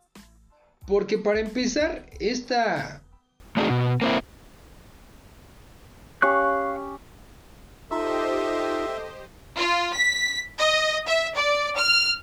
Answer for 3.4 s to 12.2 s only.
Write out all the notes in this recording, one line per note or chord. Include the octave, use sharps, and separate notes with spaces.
A3 C4 D4 D#4 F#4 G#4
B2
A#3 C4 E4
C#4 G4 F5 C#6 F#6
D#4 F4 G4 A4 C5 D#5 E5
F4
B6
D#5
E5
D5
F6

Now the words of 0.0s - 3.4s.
porque para empezar, esta